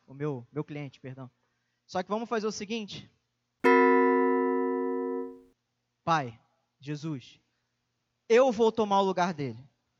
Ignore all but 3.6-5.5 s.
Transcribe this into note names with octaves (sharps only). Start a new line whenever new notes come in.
C4 F#4 A#4 B5 A6 B6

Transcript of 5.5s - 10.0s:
Pai, Jesus, eu vou tomar o lugar dele.